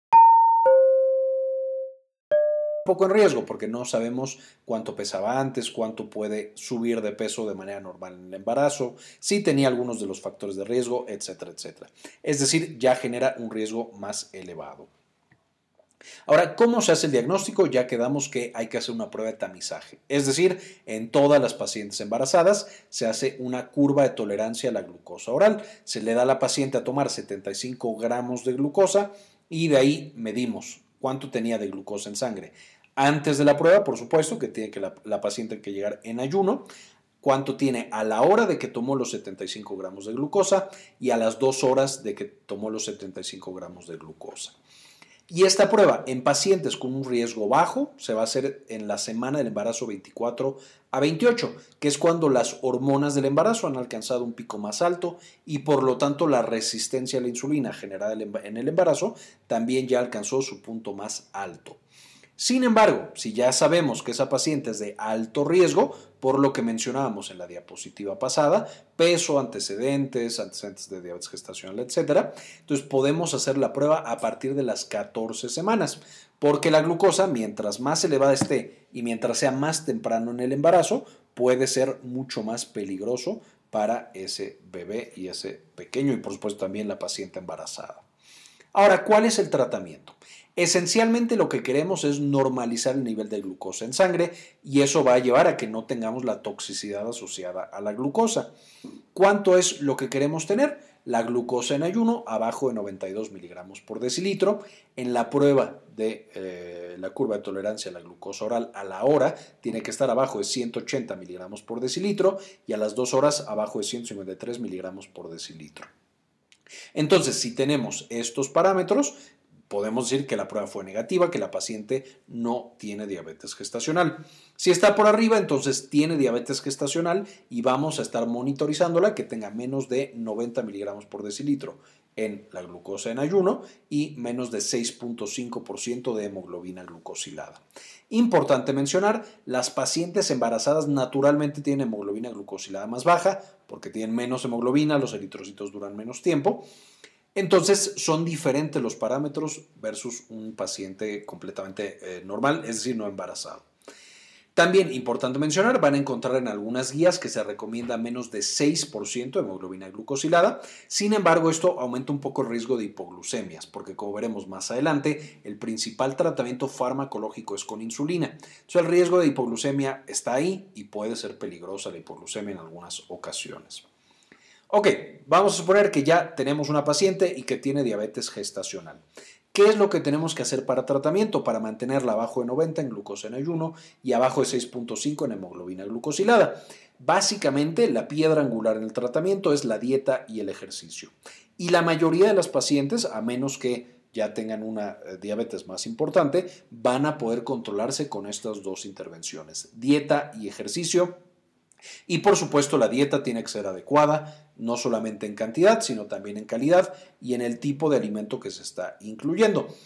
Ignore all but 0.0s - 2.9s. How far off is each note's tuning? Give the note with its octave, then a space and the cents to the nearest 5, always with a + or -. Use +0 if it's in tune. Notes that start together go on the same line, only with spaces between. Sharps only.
A#5 -35
C5 +20
D5 +30